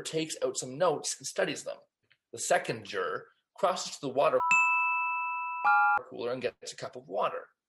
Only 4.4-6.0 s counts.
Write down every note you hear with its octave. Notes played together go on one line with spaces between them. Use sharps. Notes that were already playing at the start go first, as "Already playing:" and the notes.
Already playing: B5 E6
E7
G#5 D6 F6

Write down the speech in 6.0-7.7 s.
cooler and gets a cup of water.